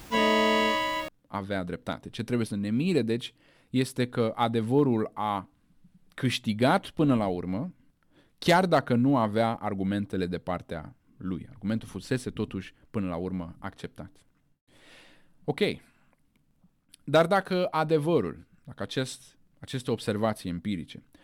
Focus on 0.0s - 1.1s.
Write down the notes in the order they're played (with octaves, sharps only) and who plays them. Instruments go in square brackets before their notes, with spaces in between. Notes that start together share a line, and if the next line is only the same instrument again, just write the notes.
[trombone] A3 [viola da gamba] D#4 C#5 [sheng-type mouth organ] B5